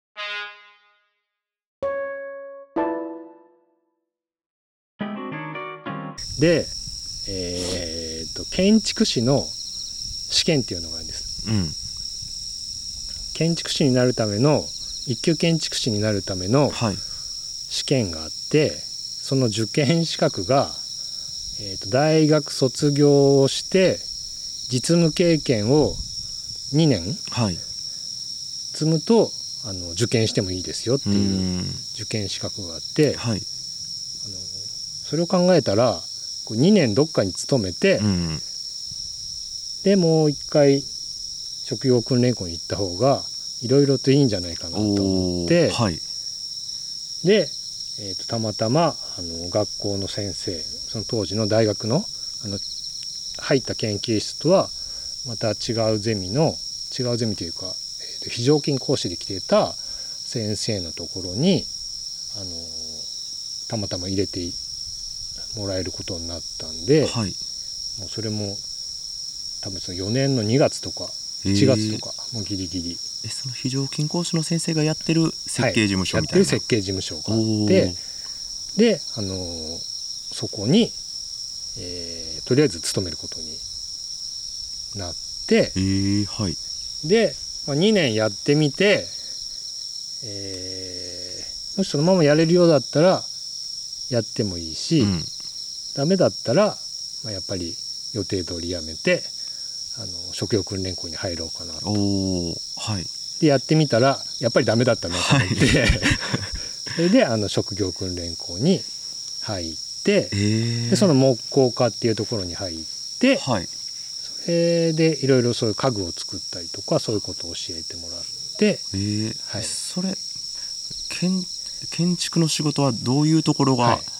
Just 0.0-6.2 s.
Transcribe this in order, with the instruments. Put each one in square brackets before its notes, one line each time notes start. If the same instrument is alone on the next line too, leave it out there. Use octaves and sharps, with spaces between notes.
[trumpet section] G#3
[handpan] C#5
[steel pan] E4 F4 B4 D5 A5
[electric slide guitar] G#3 A3 B3 E4 G4 G#4
C4 D4 F#4
D#3 D4 D#4 C#5
F#4 A#4 D5
D#3 G3 C4 C#4 F4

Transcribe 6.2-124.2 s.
で、えーと建築士の試験っていうのがあるんです。うん建築士になるための一級建築士になるためのはい。試験があってその受験資格が、えーと大学卒業をして実務経験を 2年はい。積むとあの受験してもいいですよってういうん。受験資格があってはい。それを考えたら こう2年どっかに勤めて、うん。でもう一回職業訓練校に行った方がいろいろといいんじゃないかなと思おってーはい。で、えー、とたまたまあの学校の先生その当時の大学のあの入った研究室とはまた違うゼミの違うゼミというか、えーと非常勤講師で来ていた先生のところにあのたまたま入れてもらえることになったんで、はい。もうそれも 多分その4年の2月とか へー1月とかもうギリギリ。えその非常勤講師の先生がやってる設計事務所みたいな、やってる設計事務所があおってー。で、あのーそこに、えーとりあえず勤めることになって。えー、はい。で、まあ、2年やってみて、えーもしそのままやれるようだったらやってもいいし、うん。ダメだったら、まあ、やっぱり予定通りやめてあの職業訓練校に入ろうかなと。はい。でやってみたらやっぱりダメだったなと思って、それであの職業訓練校に入ってええでその木工科っていうところに入ってはい。それでいろいろそういう家具を作ったりとかそういうことを教えてもらってえー。はい。それ建建築の仕事はどういうところがはい。